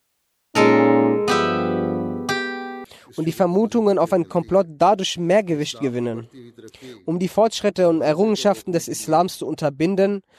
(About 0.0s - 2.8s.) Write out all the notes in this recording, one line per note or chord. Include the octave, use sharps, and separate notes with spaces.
A#2 G#3 C#4 D#4 A4 A#4
G2 F3 B3 G4 E5
G4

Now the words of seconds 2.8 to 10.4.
und die Vermutungen auf ein Komplott dadurch mehr Gewicht gewinnen. Um die Fortschritte und Errungenschaften des Islams zu unterbinden